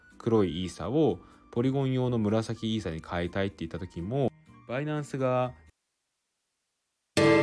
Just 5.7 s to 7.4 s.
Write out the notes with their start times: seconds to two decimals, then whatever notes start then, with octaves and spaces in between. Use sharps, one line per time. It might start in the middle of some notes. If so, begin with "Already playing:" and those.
7.17 D3 E4 G#4 C7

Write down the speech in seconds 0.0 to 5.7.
黒いイーサをポリゴン用の紫イーサに変えたいって言った時もバイナンスが